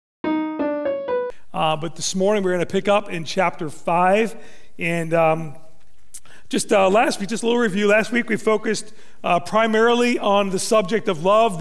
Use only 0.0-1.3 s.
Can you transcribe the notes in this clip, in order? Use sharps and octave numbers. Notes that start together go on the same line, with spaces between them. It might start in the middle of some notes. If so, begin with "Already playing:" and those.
D#4
D4
C#5
B4